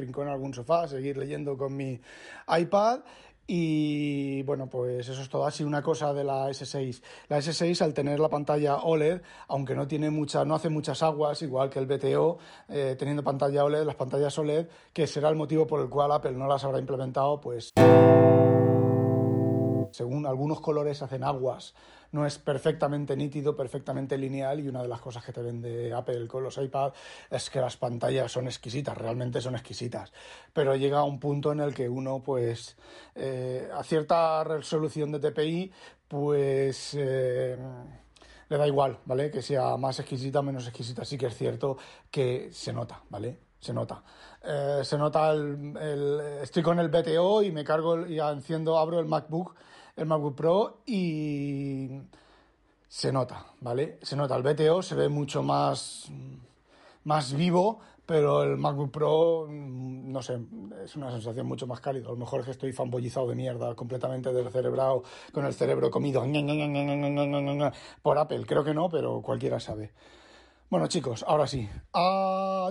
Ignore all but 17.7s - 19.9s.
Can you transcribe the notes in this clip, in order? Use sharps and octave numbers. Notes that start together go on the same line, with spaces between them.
A2 C3 E3